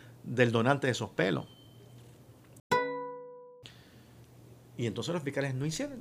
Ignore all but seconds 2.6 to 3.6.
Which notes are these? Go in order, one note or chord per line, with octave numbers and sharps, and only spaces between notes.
B4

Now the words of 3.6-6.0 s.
Y entonces los fiscales no hicieron.